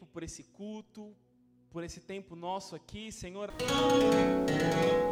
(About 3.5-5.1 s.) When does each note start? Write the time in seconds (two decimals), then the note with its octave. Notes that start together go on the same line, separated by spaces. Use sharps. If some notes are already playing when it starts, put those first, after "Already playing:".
Already playing: D#4
3.59 B3
3.68 C#4
3.78 D#4
3.90 C#4
4.01 A3
4.12 F#3
4.48 D#3
4.60 E3
4.71 F#3
4.82 G#3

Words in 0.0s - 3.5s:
por esse culto, por esse tempo nosso aqui. Senhor,